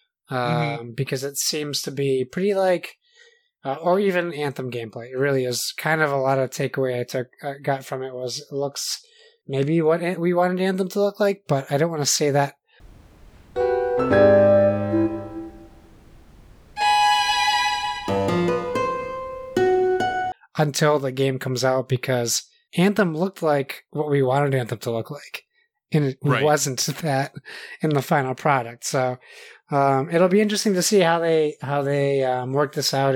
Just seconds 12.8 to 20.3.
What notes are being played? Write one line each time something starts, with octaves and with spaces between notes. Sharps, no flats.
F#4 G4 B4
C3 A4 E6
G#2 G4 D5 G#6
E4
G#5 B5
G2
F3
B4
C5
F#4
F#5